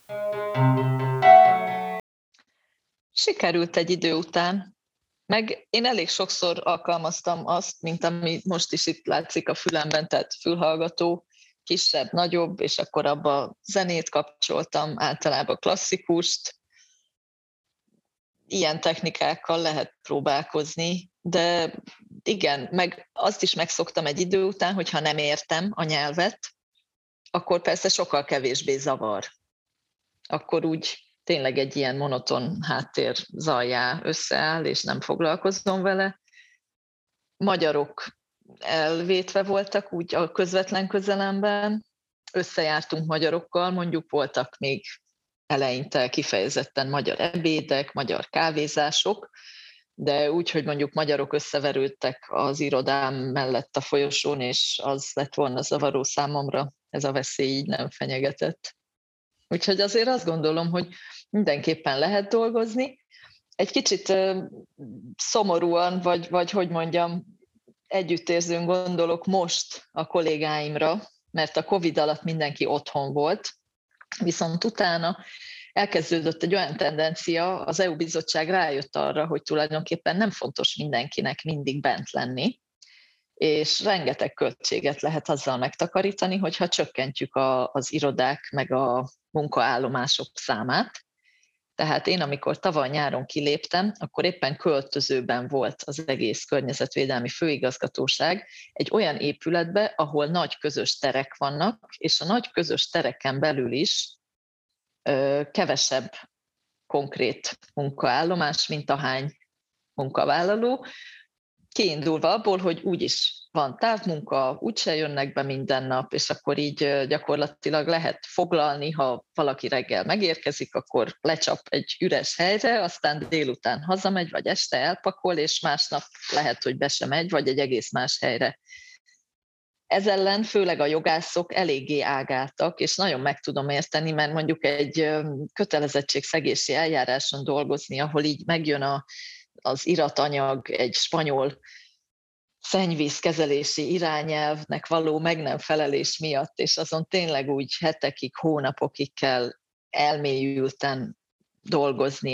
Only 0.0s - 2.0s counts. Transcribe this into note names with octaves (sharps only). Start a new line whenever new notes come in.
G#3
G#3
C3
C3
C3
A3 E5 F#5
F#3
A3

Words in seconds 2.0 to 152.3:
Sikerült egy idő után. Meg én elég sokszor alkalmaztam azt, mint ami most is itt látszik a fülemben, tehát fülhallgató, kisebb, nagyobb, és akkor abba zenét kapcsoltam, általában klasszikust. Ilyen technikákkal lehet próbálkozni, de igen, meg azt is megszoktam egy idő után, hogyha nem értem a nyelvet, akkor persze sokkal kevésbé zavar. Akkor úgy tényleg egy ilyen monoton háttér zajjá összeáll, és nem foglalkozom vele, magyarok elvétve voltak úgy a közvetlen közelemben, összejártunk magyarokkal, mondjuk voltak még eleinte kifejezetten magyar ebédek, magyar kávézások, de úgy, hogy mondjuk magyarok összeverődtek az irodám mellett a folyosón, és az lett volna zavaró számomra, ez a veszély így nem fenyegetett. Úgyhogy azért azt gondolom, hogy mindenképpen lehet dolgozni. Egy kicsit szomorúan, vagy, vagy hogy mondjam, együttérzőn gondolok most a kollégáimra, mert a Covid alatt mindenki otthon volt, viszont utána elkezdődött egy olyan tendencia, az EU bizottság rájött arra, hogy tulajdonképpen nem fontos mindenkinek mindig bent lenni, és rengeteg költséget lehet azzal megtakarítani, hogyha csökkentjük a, az irodák meg a munkaállomások számát. Tehát én, amikor tavaly nyáron kiléptem, akkor éppen költözőben volt az egész környezetvédelmi főigazgatóság egy olyan épületbe, ahol nagy közös terek vannak, és a nagy közös tereken belül is ö, kevesebb konkrét munkaállomás, mint ahány munkavállaló, kiindulva abból, hogy úgyis van távmunka, úgyse jönnek be minden nap, és akkor így gyakorlatilag lehet foglalni, ha valaki reggel megérkezik, akkor lecsap egy üres helyre, aztán délután hazamegy, vagy este elpakol, és másnap lehet, hogy be sem megy, vagy egy egész más helyre. Ez ellen főleg a jogászok eléggé ágáltak, és nagyon meg tudom érteni, mert mondjuk egy kötelezettségszegési eljáráson dolgozni, ahol így megjön a az iratanyag egy spanyol szennyvízkezelési irányelvnek való meg nem felelés miatt, és azon tényleg úgy hetekig, hónapokig kell elmélyülten dolgozni,